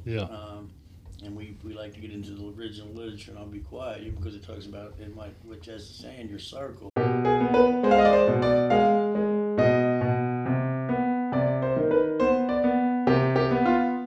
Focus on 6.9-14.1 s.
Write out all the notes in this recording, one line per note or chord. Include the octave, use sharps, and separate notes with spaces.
B2 G4
G#4
B3
B4
G#3 C5
F5
D#5
D5
C5
B2
D5
G#3 F5
G#3
B2 D#5
B2
C3
B3
C3 D5
C5
D#3
B4
B3 C5
D5
B3
C3 G4
G4
B3
F4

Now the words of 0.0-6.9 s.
Yeah. Um, and we, we like to get into the original literature, and I'll be quiet even because it talks about it might, which as the saying, your circle.